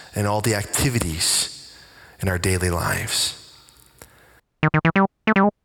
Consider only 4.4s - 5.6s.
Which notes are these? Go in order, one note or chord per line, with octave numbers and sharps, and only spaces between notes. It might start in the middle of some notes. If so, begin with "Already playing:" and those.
D#3
D#3
E3
G3
A3
G3
G#3